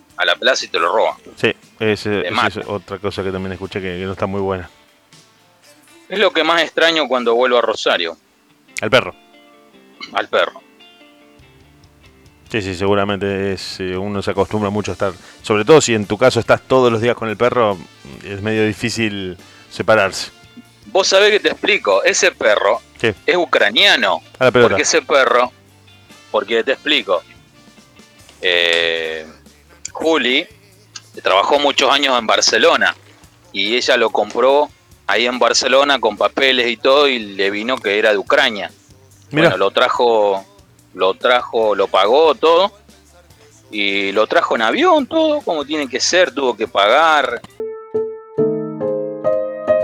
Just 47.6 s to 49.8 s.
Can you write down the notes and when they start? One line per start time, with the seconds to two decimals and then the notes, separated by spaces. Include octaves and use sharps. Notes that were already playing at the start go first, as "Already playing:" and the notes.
Already playing: A4
47.94 A4
48.38 D#3 A3 D#4 A4
48.80 G#4 C5
49.24 C5 D#5
49.68 C5 D#5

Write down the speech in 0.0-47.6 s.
a la plaza y te lo roban. Sí, esa es otra cosa que también escuché que, no está muy buena. Es lo que más extraño cuando vuelvo a Rosario. Al perro. Al perro. Sí, sí, seguramente es, eh, uno se acostumbra mucho a estar, sobre todo si en tu caso estás todos los días con el perro, es medio difícil separarse. Vos sabés que te explico, ese perro es ucraniano. porque ese perro, porque te explico, eh, Juli trabajó muchos años en Barcelona y ella lo compró ahí en Barcelona con papeles y todo y le vino que era de Ucrania. Bueno, lo trajo, lo trajo, lo pagó todo y lo trajo en avión todo como tiene que ser, tuvo que pagar